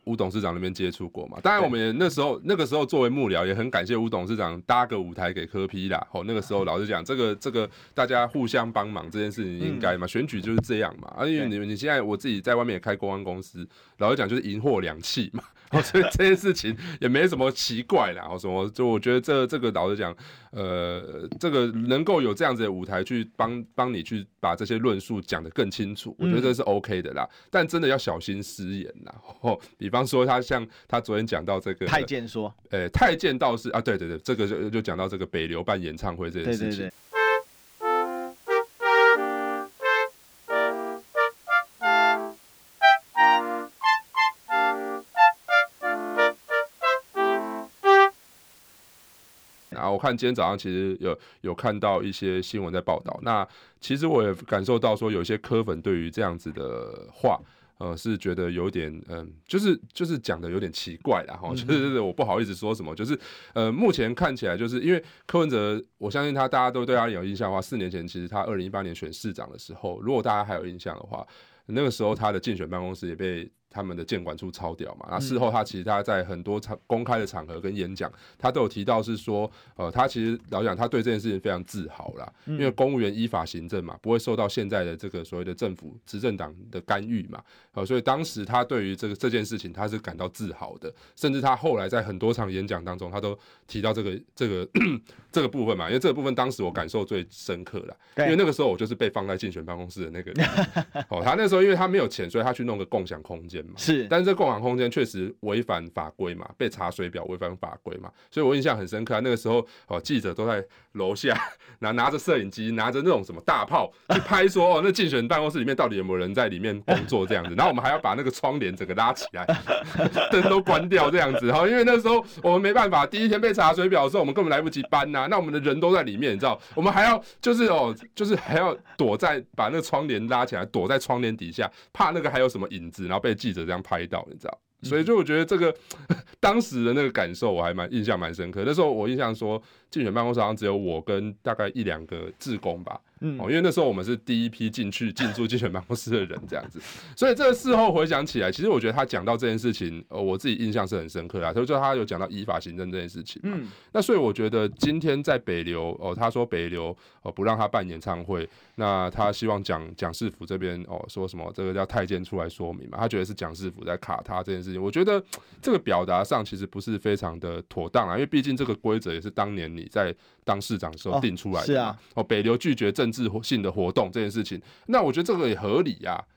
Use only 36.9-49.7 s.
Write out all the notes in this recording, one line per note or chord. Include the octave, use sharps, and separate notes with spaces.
A4 C5
C4 F4 A4
G4 A#4
G4 A#4
A#3 D4 G4
A4 C5
A#3 E4 G4 A#4 D5
A#4 D5
D5 F5
A3 E4 G4 F5 A5
E5 G5
A#3 D4 F4 G5 A#5
A5 C6
A5 C6
A#3 D4 G4 F5 A5
F5 A5
D5 F5
A3 D4 F4 D5 F5
A#4 D5
A#4 D5
C5 E5
A3 C4 E4 G4
G4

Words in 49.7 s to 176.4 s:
然后我看今天早上其实有有看到一些新闻在报道，那其实我也感受到说，有些科粉对于这样子的话，呃，是觉得有点嗯、呃，就是就是讲的有点奇怪啦。哈，就是我不好意思说什么，就是呃，目前看起来就是因为柯文哲，我相信他大家都对他有印象的话，四年前其实他二零一八年选市长的时候，如果大家还有印象的话。那个时候，他的竞选办公室也被。他们的建管处超屌嘛？那事后他其实他在很多场公开的场合跟演讲，他都有提到是说，呃，他其实老讲他对这件事情非常自豪啦，因为公务员依法行政嘛，不会受到现在的这个所谓的政府执政党的干预嘛，呃，所以当时他对于这个这件事情他是感到自豪的，甚至他后来在很多场演讲当中，他都提到这个这个这个部分嘛，因为这个部分当时我感受最深刻了，因为那个时候我就是被放在竞选办公室的那个人，哦，他那时候因为他没有钱，所以他去弄个共享空间。是，但是这共享空间确实违反法规嘛，被查水表违反法规嘛，所以我印象很深刻啊。那个时候哦，记者都在楼下拿拿着摄影机，拿着那种什么大炮去拍说，说哦，那竞选办公室里面到底有没有人在里面工作这样子。然后我们还要把那个窗帘整个拉起来，灯都关掉这样子。哈，因为那时候我们没办法，第一天被查水表的时候，我们根本来不及搬呐、啊。那我们的人都在里面，你知道，我们还要就是哦，就是还要躲在把那个窗帘拉起来，躲在窗帘底下，怕那个还有什么影子，然后被记者这样拍到，你知道？所以就我觉得这个当时的那个感受，我还蛮印象蛮深刻。那时候我印象说，竞选办公室好像只有我跟大概一两个志工吧。嗯，哦，因为那时候我们是第一批进去进驻 竞选办公室的人，这样子，所以这个事后回想起来，其实我觉得他讲到这件事情，呃，我自己印象是很深刻啊。他就他有讲到依法行政这件事情，嗯，那所以我觉得今天在北流，哦，他说北流哦不让他办演唱会，那他希望蒋蒋世福这边哦说什么这个叫太监出来说明嘛，他觉得是蒋世福在卡他这件事情，我觉得这个表达上其实不是非常的妥当啊，因为毕竟这个规则也是当年你在当市长的时候定出来的，哦，是啊，哦，北流拒绝政治性的活动这件事情，那我觉得这个也合理呀。